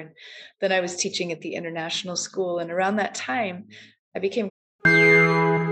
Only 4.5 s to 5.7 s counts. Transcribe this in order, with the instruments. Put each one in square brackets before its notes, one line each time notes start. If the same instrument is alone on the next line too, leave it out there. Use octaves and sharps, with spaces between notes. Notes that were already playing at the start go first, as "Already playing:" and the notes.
[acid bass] E3 [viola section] G#4 [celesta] G6 [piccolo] C7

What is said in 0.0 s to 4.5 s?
and then I was teaching at the international school. And around that time, I became